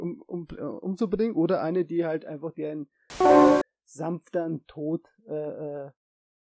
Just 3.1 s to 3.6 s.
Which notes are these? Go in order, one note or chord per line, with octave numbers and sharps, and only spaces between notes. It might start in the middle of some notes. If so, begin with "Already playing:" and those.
D4 F#4 C5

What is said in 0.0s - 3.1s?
um, um, uh, umzubringen oder eine, die halt einfach dir einen